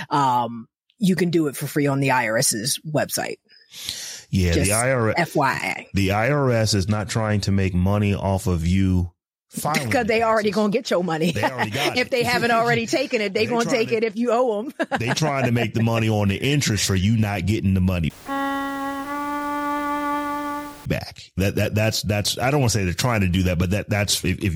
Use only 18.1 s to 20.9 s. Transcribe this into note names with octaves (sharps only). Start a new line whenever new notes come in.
C#4
D4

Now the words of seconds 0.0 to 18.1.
Um, you can do it for free on the IRS's website. Yeah, Just the IRS FYI. The IRS is not trying to make money off of you because they already gonna get your money. They already got if they haven't already taken it, they, they gonna take to, it if you owe them. they trying to make the money on the interest for you not getting the money